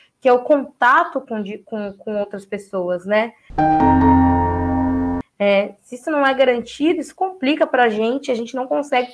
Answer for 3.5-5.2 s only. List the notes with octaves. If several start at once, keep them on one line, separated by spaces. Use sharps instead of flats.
D#3 G5
F2 A#5
F2 A#5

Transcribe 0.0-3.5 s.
que é o contato com, com, com outras pessoas, né?